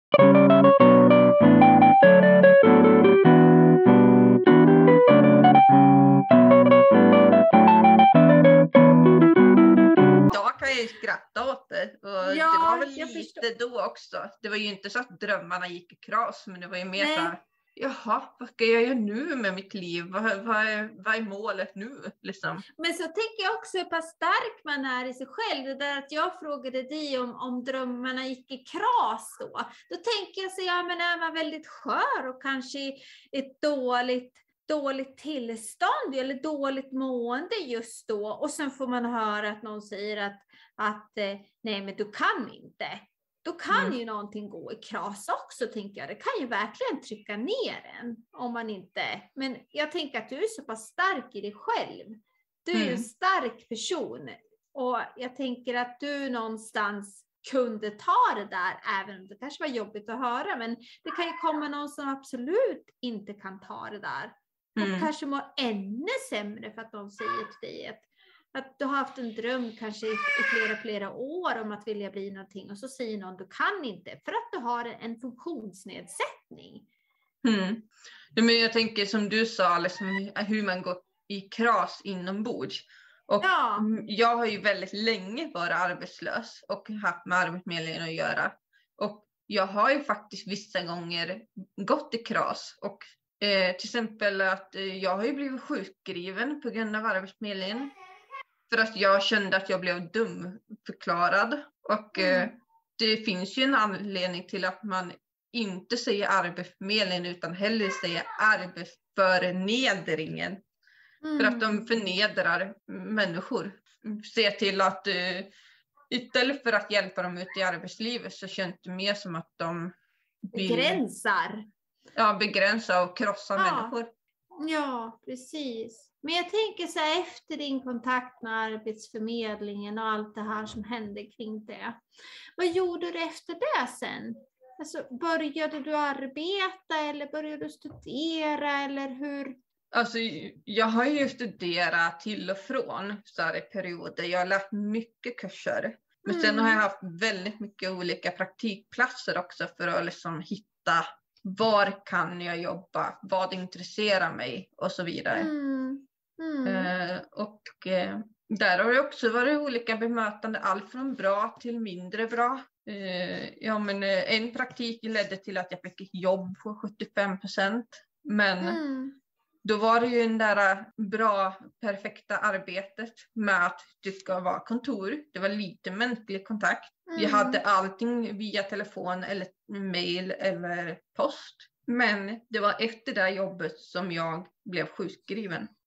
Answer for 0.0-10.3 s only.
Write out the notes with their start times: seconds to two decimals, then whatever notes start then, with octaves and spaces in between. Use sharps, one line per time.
0.14 D5
0.18 C#3 G3 C#4 C#5
0.35 D5
0.50 E5
0.64 C#5
0.80 B2 F#3 B3 D4 C#5
1.10 D5
1.41 A2 E3 B3 D4
1.61 G5
1.82 G5
2.02 D3 F#3 A3 D4 C#5
2.23 D5
2.43 C#5
2.63 A2 F#3 B3 D4 A4
2.84 A4
3.04 G4
3.25 E3 B3 D4 F#4
3.86 B2 G3 B3 D4
4.47 E3 B3 D4 F#4
4.68 G4
4.88 B4
5.08 C#3 F#3 A3 D4 D5
5.24 D5
5.44 F#5
5.55 G5
5.69 C#3 G3 C#4
6.31 B2 F#3 B3 E5
6.51 C#5
6.66 D5
6.71 C#5
6.91 A2 G3 B3 D4
7.13 D5
7.32 E5
7.53 A2 F#3 A3 D4 G5
7.68 A5
7.84 G5
7.99 G5
8.14 E3 B3 D4 E5
8.29 D5
8.44 C#5
8.75 E3 G3 B3 D4 C#5
9.06 F#4
9.21 E4
9.36 A2 G3 B3 F#4
9.57 E4
9.77 E4
9.97 C#3 G3 D4 F#4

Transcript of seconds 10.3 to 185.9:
idag kan jag ju skratta åt det. Och Ja, det var väl lite då också. Det var ju inte så att drömmarna gick i kras men det var ju mer Nej. så här. Jaha, vad ska jag göra nu med mitt liv? Vad, vad, är, vad är målet nu? Liksom. Men så tänker jag också hur pass stark man är i sig själv. Det där att jag frågade dig om, om drömmarna gick i kras då. Då tänker jag så, ja men är man väldigt skör och kanske i ett dåligt, dåligt tillstånd eller dåligt mående just då. Och sen får man höra att någon säger att, att eh, nej men du kan inte. Då kan Mm. ju någonting gå i kras också, tänker jag. Det kan ju verkligen trycka ner en om man inte... Men jag tänker att du är så pass stark i dig själv. Du är Mm. en stark person och jag tänker att du någonstans kunde ta det där, även om det kanske var jobbigt att höra, men det kan ju komma någon som absolut inte kan ta det där. Och Mm. kanske mår ännu sämre för att någon säger till dig att, att du har haft en dröm kanske i, i flera, flera år om att vilja bli någonting och så säger någon du kan inte för att du har en funktionsnedsättning. Mm. Ja, men jag tänker som du sa, liksom, hur man går i kras inombords. Och Ja, Jag har ju väldigt länge varit arbetslös och haft med Arbetsförmedlingen att göra. Och jag har ju faktiskt vissa gånger gått i kras. Och eh, till exempel att eh, jag har ju blivit sjukskriven på grund av Arbetsförmedlingen. För att jag kände att jag blev dumförklarad. Och eh, Mm. det finns ju en anledning till att man inte säger Arbetsförmedlingen utan hellre säger Arbetsförnedringen. För att Mm. de förnedrar människor. Ser till att eh, istället för att hjälpa dem ut i arbetslivet så känns det mer som att de vill begränsar. ja, begränsa och krossa Ja. människor. Ja, precis. Men jag tänker så här efter din kontakt med Arbetsförmedlingen och allt det här som hände kring det. Vad gjorde du efter det sen? Alltså, började du arbeta eller började du studera eller hur? Alltså, jag har ju studerat till och från så här i perioder. Jag har lärt mycket kurser. Men sen Mm. har jag haft väldigt mycket olika praktikplatser också för att liksom hitta var kan jag jobba, vad intresserar mig och så vidare. Mm. Mm. Eh, och eh, där har det också varit olika bemötande, allt från bra till mindre bra. Eh, ja, men, en praktik ledde till att jag fick ett jobb på 75 procent. Men Mm. då var det ju en där bra, perfekta arbetet med att det ska vara kontor. Det var lite mänsklig kontakt. Mm. hade allting via telefon eller mail eller post. Men det var efter det jobbet som jag blev sjukskriven.